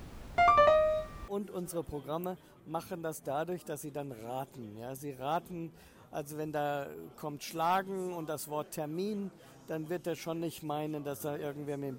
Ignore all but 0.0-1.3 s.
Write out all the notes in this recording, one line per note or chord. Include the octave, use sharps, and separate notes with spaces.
F5
D6
D5
D#5